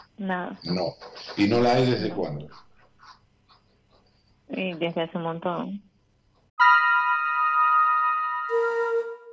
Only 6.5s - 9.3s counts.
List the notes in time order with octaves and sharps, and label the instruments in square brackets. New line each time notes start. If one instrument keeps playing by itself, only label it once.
[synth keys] B5 F6 A#6 [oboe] D#6
[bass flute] A#4